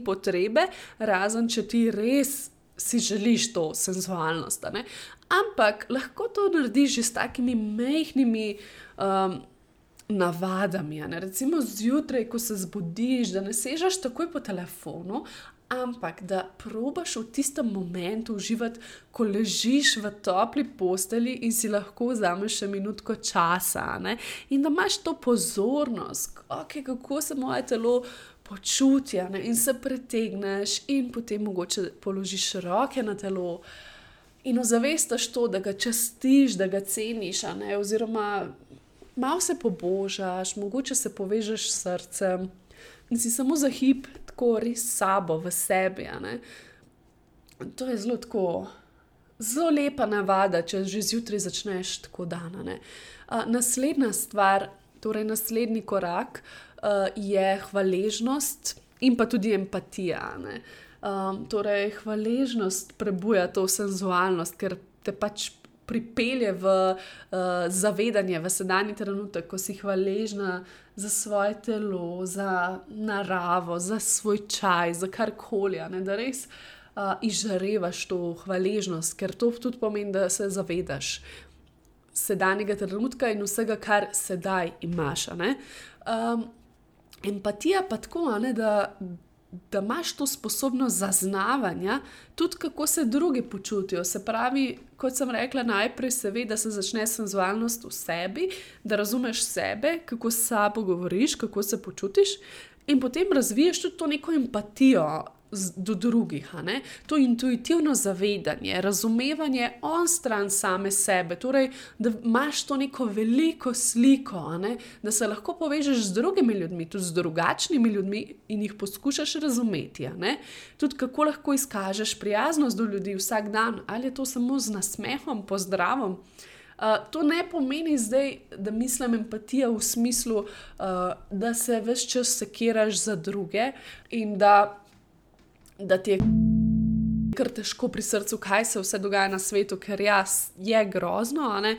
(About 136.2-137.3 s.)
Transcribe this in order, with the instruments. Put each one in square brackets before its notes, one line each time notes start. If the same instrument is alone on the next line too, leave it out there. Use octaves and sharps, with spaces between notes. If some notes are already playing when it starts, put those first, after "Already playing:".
Already playing: [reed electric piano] C2 C3 E3 A3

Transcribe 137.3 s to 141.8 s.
kar težko pri srcu, kaj se vse dogaja na svetu, ker jaz je grozno.